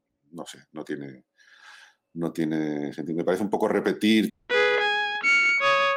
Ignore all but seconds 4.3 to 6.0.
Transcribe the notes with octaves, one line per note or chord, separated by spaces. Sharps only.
G#4 B4
G#5
F6 C#7
C#5 D#6